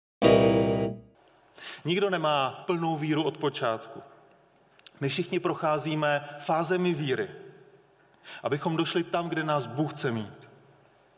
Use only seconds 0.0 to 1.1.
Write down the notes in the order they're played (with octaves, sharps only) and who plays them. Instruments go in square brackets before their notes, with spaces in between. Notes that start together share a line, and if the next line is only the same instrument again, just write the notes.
[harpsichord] C2 A#2 E3 D#4 A#4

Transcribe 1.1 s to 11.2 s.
Nikdo nemá plnou víru od počátku. My všichni procházíme fázemi víry, abychom došli tam, kde nás Bůh chce mít.